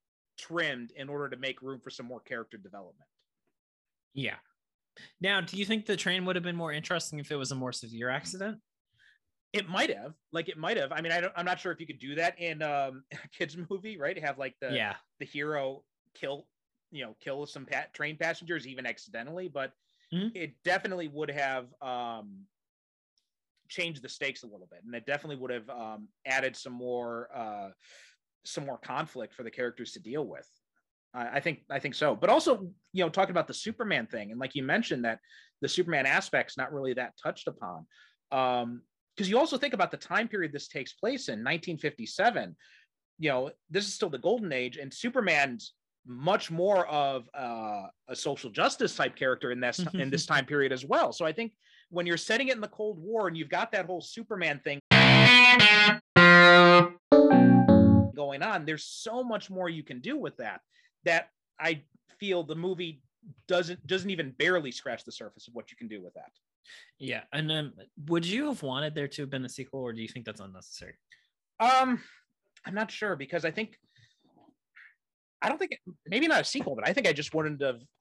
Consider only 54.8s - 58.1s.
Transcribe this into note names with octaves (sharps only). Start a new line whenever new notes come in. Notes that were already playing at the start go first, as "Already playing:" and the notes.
C2
B3
G#3
F3
C#4 D4 A4
B2 F#3 C#4 G5
F#2 A2 C#4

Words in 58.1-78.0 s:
going on there's so much more you can do with that that i feel the movie doesn't doesn't even barely scratch the surface of what you can do with that Yeah, and um, would you have wanted there to have been a sequel, or do you think that's unnecessary? Um, I'm not sure because I think I don't think maybe not a sequel, but I think I just wanted to